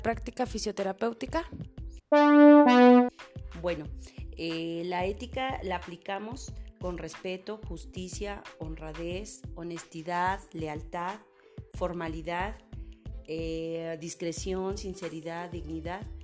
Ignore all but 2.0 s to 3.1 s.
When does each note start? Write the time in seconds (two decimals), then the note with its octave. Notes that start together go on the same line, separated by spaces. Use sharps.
2.12 D4
2.66 B3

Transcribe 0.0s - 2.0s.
práctica fisioterapéutica?